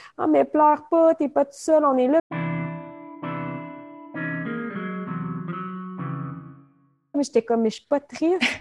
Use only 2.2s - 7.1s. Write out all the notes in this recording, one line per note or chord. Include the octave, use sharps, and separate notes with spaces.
E2 C3 E3 D4 E4
E2 C3 E3 D4 E4
E2 C3 E3 C#4 D#4
G#3 A#3
G3
F#3 G#3
E2 C3 E3 F#3
F3
F#3
F2 C#3 E3